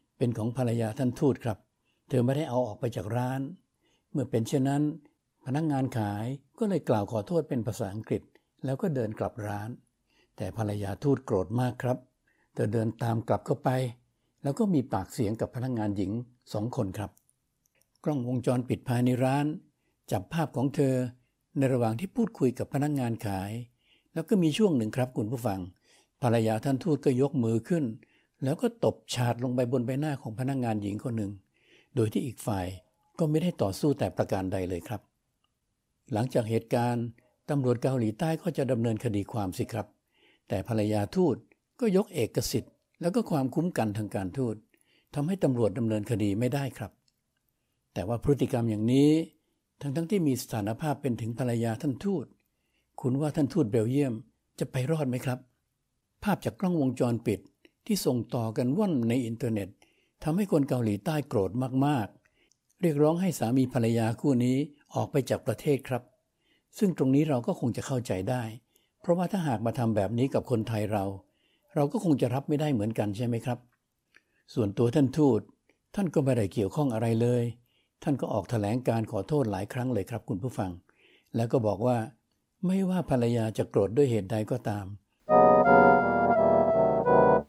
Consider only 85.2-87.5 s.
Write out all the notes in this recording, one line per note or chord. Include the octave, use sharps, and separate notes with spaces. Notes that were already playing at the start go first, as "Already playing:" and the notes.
D#2 C#3 F#3 B3 D#5
D#2 C#3 F#3 B3 F5
E2 B2 G3 A#3
F5
E2 B2 G3 A#3 E5
D2 C3 D#3 F#3
D2 C3 D#3 F#3 B4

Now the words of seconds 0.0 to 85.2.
เป็นของภรรยาท่านทูตครับเธอไม่ได้เอาออกไปจากร้านเมื่อเป็นเช่นนั้นพนักงงานขายก็เลยกล่าวขอโทษเป็นภาษาอังกฤษแล้วก็เดินกลับร้านแต่ภรรยาทูตโกรธมากครับเธอเดินตามกลับเข้าไปแล้วก็มีปากเสียงกับพนักงงานหญิงสองคนครับกล้องวงจรปิดภายในร้านจับภาพของเธอในระหว่างที่พูดคุยกับพนักงงานขายแล้วก็มีช่วงหนึ่งครับคุณผู้ฟังภรรยาท่านทูตก็ยกมือขึ้นแล้วก็ตบฉาดลงไปบนใบหน้าของพนักงงานหญิงคนหนึ่งโดยที่อีกฝ่ายก็ไม่ได้ต่อสู้แต่ประการใดเลยครับหลังจากเหตุการณ์ตำรวจเกาหลีใต้ก็จะดำเนินคดีความสิครับแต่ภรรยาทูตก็ยกเอกสิทธิ์ แล้วก็ความคุ้มกันทางการทูตทำให้ตำรวจดำเนินคดีไม่ได้ครับแต่ว่าพฤติกรรมอย่างนี้ทั้งทั้งที่มีสถานภาพเป็นถึงภรรยาท่านทูตคุณว่าท่านทูตเบลเยียมจะไปรอดไหมครับภาพจากกล้องวงจรปิดที่ส่งต่อกันว่อนในอินเทอร์เน็ตทำให้คนเกาหลีใต้โกรธมากๆ เรียกร้องให้สามีภรรยาคู่นี้ออกไปจากประเทศครับซึ่งตรงนี้เราก็คงจะเข้าใจได้เพราะว่าถ้าหากมาทำแบบนี้กับคนไทยเราเราก็คงจะรับไม่ได้เหมือนกันใช่ไหมครับส่วนตัวท่านทูตท่านก็ไม่ได้เกี่ยวข้องอะไรเลยท่านก็ออกแถลงการขอโทษหลายครั้งเลยครับคุณผู้ฟังแล้วก็บอกว่าไม่ว่าภรรยาจะโกรธด้วยเหตุใดก็ตาม